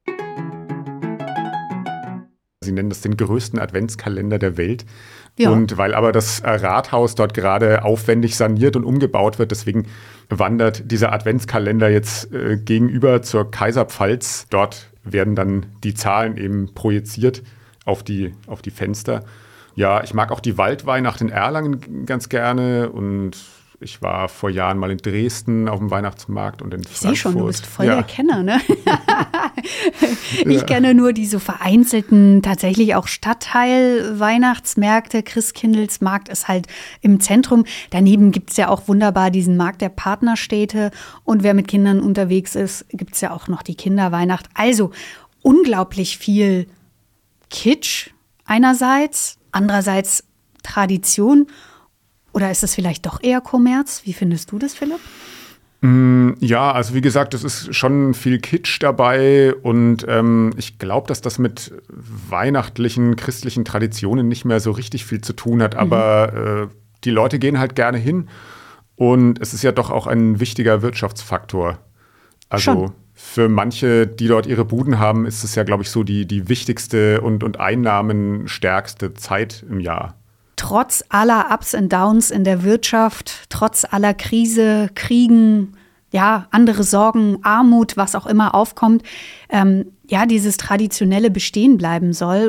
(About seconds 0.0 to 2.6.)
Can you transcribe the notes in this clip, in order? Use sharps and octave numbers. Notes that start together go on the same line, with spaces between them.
F#4
E2 G#4
C#3 E3
E2
C#3 E3
C#3
E3 A3 E4
C#3 E5
F#5
E3 A3 E4 G#5
F#5
E2 G#5
B2 F#3
E2 F#5
B2 F#3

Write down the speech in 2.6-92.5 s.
Sie nennen das den größten Adventskalender der Welt. Ja. Und weil aber das äh, Rathaus dort gerade aufwendig saniert und umgebaut wird, deswegen wandert dieser Adventskalender jetzt äh, gegenüber zur Kaiserpfalz. Dort werden dann die Zahlen eben projiziert auf die, auf die Fenster. Ja, ich mag auch die Waldweihnacht in Erlangen ganz gerne und ich war vor Jahren mal in Dresden auf dem Weihnachtsmarkt und in ich Frankfurt. Ich sehe schon, du bist voll ja. der Kenner, ne? ich ja. kenne nur diese vereinzelten, tatsächlich auch Stadtteil-Weihnachtsmärkte. Christkindlesmarkt ist halt im Zentrum. Daneben gibt es ja auch wunderbar diesen Markt der Partnerstädte. Und wer mit Kindern unterwegs ist, gibt es ja auch noch die Kinderweihnacht. Also unglaublich viel Kitsch einerseits, andererseits Tradition. Oder ist es vielleicht doch eher Kommerz? Wie findest du das, Philipp? Mm, ja, also wie gesagt, es ist schon viel Kitsch dabei und ähm, ich glaube, dass das mit weihnachtlichen christlichen Traditionen nicht mehr so richtig viel zu tun hat, aber mhm. äh, die Leute gehen halt gerne hin und es ist ja doch auch ein wichtiger Wirtschaftsfaktor. Also schon. Für manche, die dort ihre Buden haben, ist es ja, glaube ich, so die, die wichtigste und, und einnahmenstärkste Zeit im Jahr trotz aller Ups und Downs in der Wirtschaft, trotz aller Krise, Kriegen, ja, andere Sorgen, Armut, was auch immer aufkommt, ähm, ja, dieses traditionelle bestehen bleiben soll.